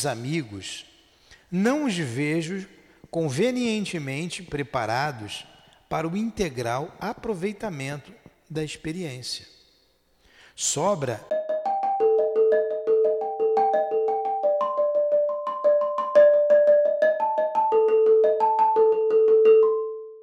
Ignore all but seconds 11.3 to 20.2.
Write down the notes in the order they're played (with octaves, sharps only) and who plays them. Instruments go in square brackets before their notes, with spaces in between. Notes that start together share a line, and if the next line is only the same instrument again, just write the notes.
[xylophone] D#5
D#5
G5
G5
A4
D#5
A4
D#5
D#5
A4
D#5
G5
A4
G5
D#5
A4
G5
G5
D5
C6
D5
D5
D5
C6
C6
D5
C6
C6
D5
D5
D5
D5
D#5
D#5
A5
D#5
A5
A4
A4
A4
D#5
A5
A5
A4
A4
A4
A4
A4
C6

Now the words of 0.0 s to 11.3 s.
amigos, não os vejo convenientemente preparados para o integral aproveitamento da experiência. Sobra